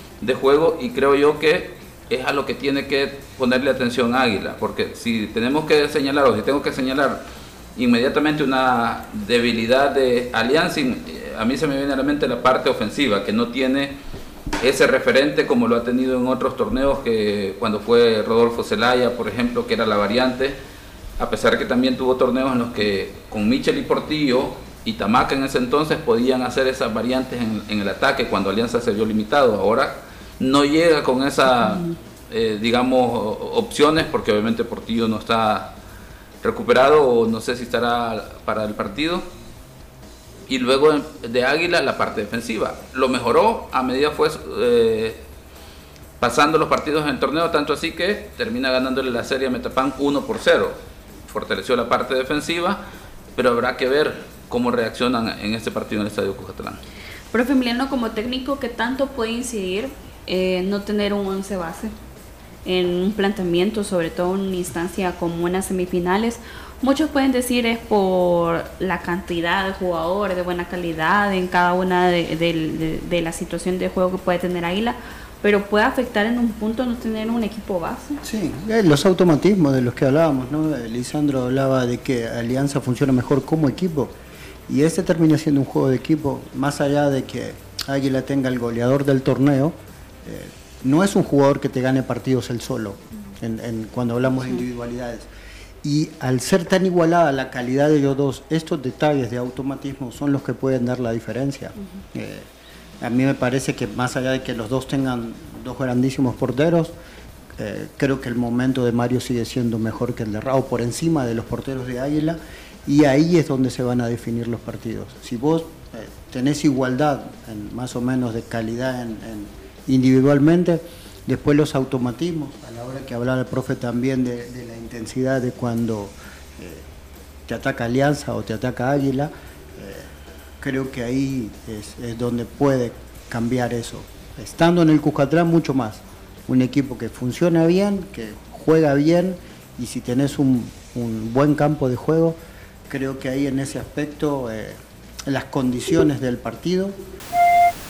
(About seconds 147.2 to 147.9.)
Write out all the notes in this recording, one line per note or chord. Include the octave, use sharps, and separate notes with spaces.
F5